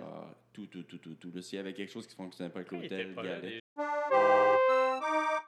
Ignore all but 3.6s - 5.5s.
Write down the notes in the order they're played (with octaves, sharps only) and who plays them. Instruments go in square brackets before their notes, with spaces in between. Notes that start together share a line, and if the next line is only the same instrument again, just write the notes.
[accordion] D4
[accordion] G#2 E3 G4 [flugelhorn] C5
[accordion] C4 E6
D#4 D6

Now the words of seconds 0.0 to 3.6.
Genre, tout, tout, tout, tout. tout. Là, S'il y avait quelque chose qui fonctionnait pas avec l'hôtel, pas il, allait.